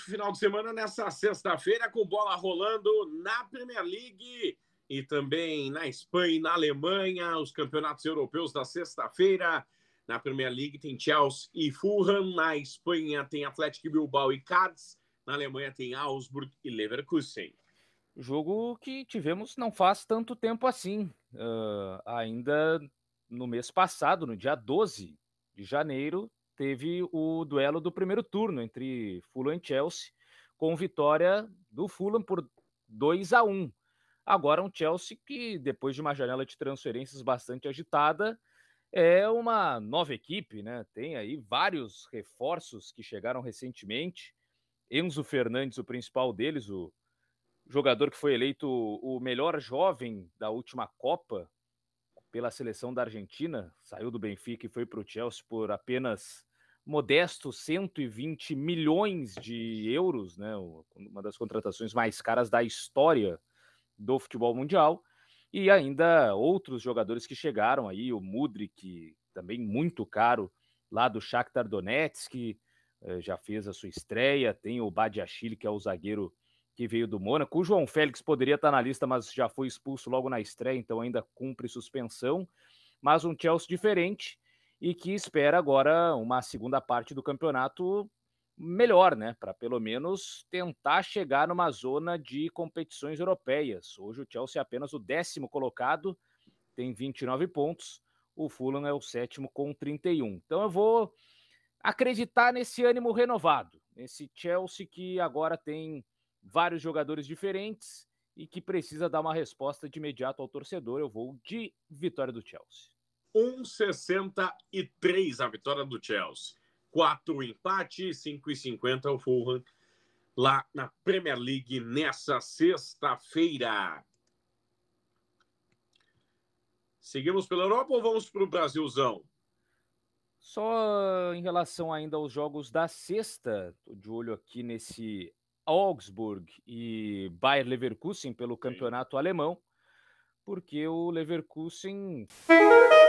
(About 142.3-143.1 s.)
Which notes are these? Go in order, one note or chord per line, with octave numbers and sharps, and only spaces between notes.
E4
G#4
A#4
B4
D#5